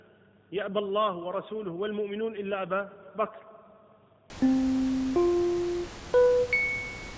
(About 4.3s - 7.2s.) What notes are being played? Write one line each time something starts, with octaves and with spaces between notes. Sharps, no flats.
C4
F4
B4
C#7